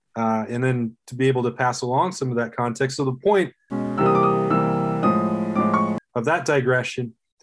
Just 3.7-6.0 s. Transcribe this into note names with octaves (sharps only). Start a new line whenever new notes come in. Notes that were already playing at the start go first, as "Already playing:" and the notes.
Already playing: B2 G#3 C#4
C3 E3 G3 A#3 E6
D#6
D6
D#6
C3 E3 G3 A#3 E6
A2 F3 G#3 D#6
A2 F3 G#3 D6
C#6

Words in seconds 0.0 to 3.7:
uh, and then to be able to pass along some of that context. So the point